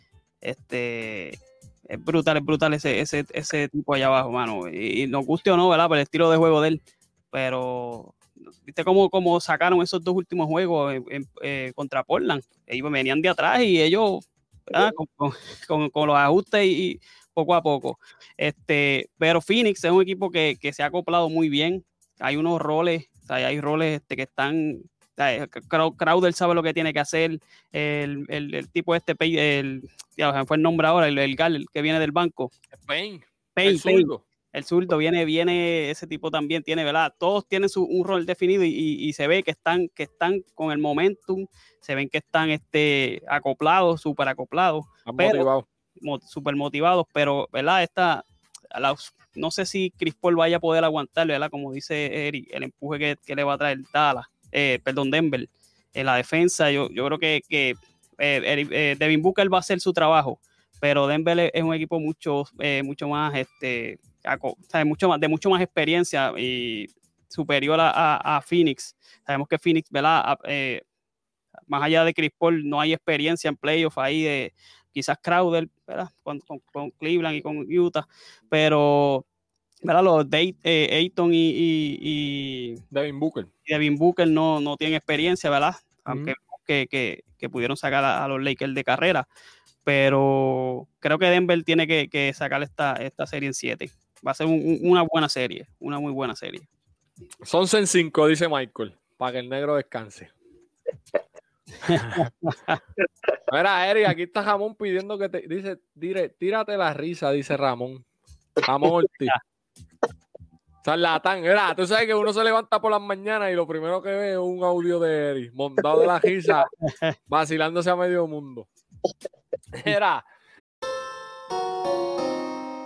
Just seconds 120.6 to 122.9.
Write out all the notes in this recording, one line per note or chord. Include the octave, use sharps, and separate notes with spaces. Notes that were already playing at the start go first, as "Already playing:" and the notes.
A4 C5
F#4 A#4
C#4 F4
C4 D#4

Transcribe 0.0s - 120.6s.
este, es brutal, es brutal ese, ese, ese tipo allá abajo, mano. Y, y, nos guste o no, ¿verdad? Por el estilo de juego de él, pero viste cómo, cómo sacaron esos dos últimos juegos en, en, eh, contra Portland. Ellos venían de atrás y ellos, con, con, con, los ajustes y, y poco a poco. Este, pero Phoenix es un equipo que, que, se ha acoplado muy bien. Hay unos roles, o sea, hay roles este, que están. Crowder sabe lo que tiene que hacer. El, el, el tipo este, el, ya fue el nombre ahora, el, el Gal que viene del banco. Payne. Payne, el. El zurdo viene, viene, ese tipo también tiene, ¿verdad? Todos tienen su, un rol definido y, y, y, se ve que están, que están con el momentum, se ven que están este, acoplados, súper acoplados. Pero, súper motivados, pero, ¿verdad? Esta, la, no sé si Chris Paul vaya a poder aguantar, ¿verdad? Como dice Eric, el empuje que, que le va a traer Dallas, eh, perdón, Denver, en la defensa. Yo, yo creo que, que eh, eh, Devin Booker va a hacer su trabajo, pero Denver es un equipo mucho, eh, mucho más, este, mucho más, de mucho más experiencia y superior a, a, Phoenix. Sabemos que Phoenix, ¿verdad? Eh, más allá de Chris Paul, no hay experiencia en playoff ahí de quizás Crowder, ¿verdad? Con, con, con Cleveland y con Utah, pero ¿verdad? los de, eh, Ayton y, y, y, Devin Booker, y Devin Booker no, no tienen experiencia, ¿verdad? Aunque mm -hmm. que, que, que, pudieron sacar a, a, los Lakers de carrera, pero creo que Denver tiene que, que sacar esta, esta serie en 7. Va a ser un, una buena serie, una muy buena serie. Son en 5, dice Michael, para que el negro descanse. Mira, Eri, aquí está Ramón pidiendo que te dice, dire, tírate la risa, dice Ramón. Ramón Ortiz. Charlatán, mira, tú sabes que uno se levanta por las mañanas y lo primero que ve es un audio de Eri, montado de la risa, vacilándose a medio mundo. Era,